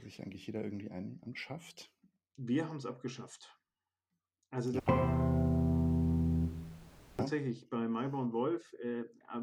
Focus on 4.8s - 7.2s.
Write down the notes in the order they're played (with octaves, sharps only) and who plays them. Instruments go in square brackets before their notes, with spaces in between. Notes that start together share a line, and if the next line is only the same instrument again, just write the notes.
[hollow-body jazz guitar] E2 C3 C5 B5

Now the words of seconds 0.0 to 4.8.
sich eigentlich jeder irgendwie ein, anschafft? Wir haben es abgeschafft. Also ja.